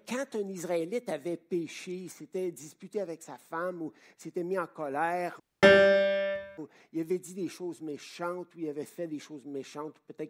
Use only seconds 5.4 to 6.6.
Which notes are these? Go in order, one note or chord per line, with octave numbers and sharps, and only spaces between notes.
G3